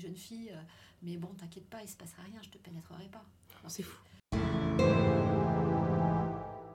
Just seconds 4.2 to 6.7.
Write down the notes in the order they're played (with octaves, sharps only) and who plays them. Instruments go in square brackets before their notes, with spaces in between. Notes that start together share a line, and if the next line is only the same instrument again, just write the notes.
[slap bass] A1 F2 C#3 [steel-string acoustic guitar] A3 E4
[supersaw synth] G#2 E3 G4 [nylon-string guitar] C5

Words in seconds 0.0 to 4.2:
jeune fille euh, mais bon t'inquiète pas il se passera rien je te pénétrerai pas c'est fou